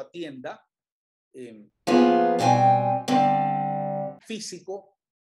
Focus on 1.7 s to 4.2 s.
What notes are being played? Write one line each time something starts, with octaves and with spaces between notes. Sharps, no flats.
F3 A#3 B3 F4 G#4 B4
B2 G3 C4 G5 G#5
D3 G3 C4